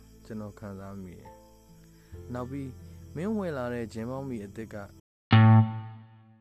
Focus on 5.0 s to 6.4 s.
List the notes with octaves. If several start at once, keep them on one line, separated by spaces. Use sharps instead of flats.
A2